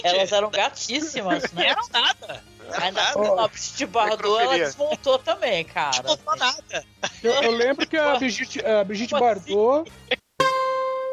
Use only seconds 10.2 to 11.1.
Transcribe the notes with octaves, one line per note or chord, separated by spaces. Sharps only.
C5